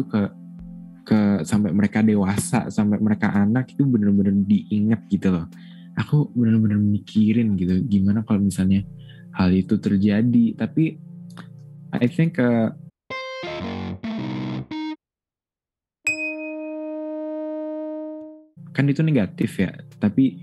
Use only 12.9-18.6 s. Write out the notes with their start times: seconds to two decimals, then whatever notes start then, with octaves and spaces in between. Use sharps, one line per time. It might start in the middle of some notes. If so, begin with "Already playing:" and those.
13.11 C5
13.43 F4 D#5
13.60 F#2 A#3
14.04 A3 A#3
14.18 C2 D#4
14.72 D#4
16.07 D#4 D#7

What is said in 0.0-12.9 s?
ke ke sampai mereka dewasa sampai mereka anak itu bener-bener diingat gitu loh aku bener-bener mikirin gitu gimana kalau misalnya hal itu terjadi. Tapi I think uh,